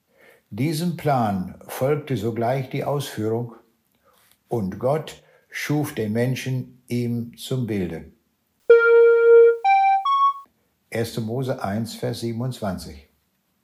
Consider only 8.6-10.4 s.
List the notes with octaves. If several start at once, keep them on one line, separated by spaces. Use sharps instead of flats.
A#4
G5
C#6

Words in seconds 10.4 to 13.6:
1. Mose 1, Vers 27.